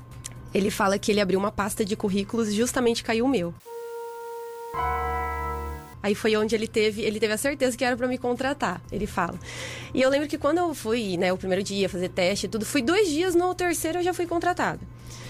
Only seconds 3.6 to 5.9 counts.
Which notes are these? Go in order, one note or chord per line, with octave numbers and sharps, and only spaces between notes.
A#4
D2 E4 F#5 B5 C6